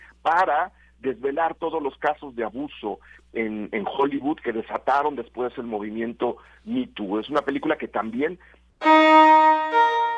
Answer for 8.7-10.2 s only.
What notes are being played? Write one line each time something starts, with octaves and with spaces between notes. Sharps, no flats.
D#4
A#4